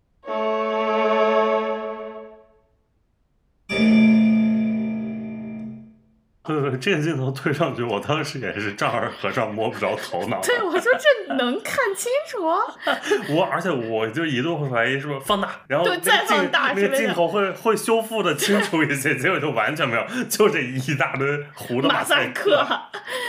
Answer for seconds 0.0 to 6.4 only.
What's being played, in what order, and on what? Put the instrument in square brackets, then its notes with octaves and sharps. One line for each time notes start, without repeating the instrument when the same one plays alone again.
[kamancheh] A3 C#5
[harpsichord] A1 D#2 A2 C3 G#4 D6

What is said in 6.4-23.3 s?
对对，这个镜头推上去，我当时也是丈二和尚摸不着头脑。对，我说这能看清楚？我而且我就一度会怀疑是不是放大，然后再放大那个镜头会会修复的清楚一些，结果就完全没有，就这一大堆糊的马赛克。